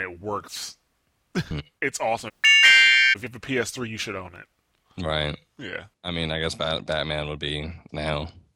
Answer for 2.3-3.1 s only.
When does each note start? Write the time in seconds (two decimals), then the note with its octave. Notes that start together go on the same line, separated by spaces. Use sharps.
2.44 A6 C#7 F7
2.63 G6 A#6 C7 D7 G7